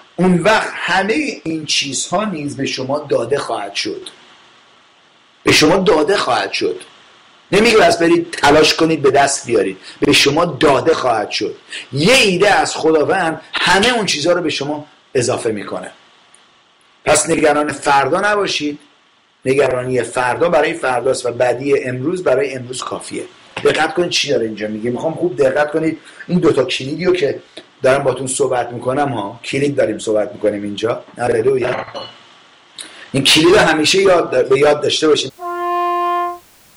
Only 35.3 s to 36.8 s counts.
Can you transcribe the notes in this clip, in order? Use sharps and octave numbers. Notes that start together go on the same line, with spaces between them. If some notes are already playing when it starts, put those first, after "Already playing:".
F4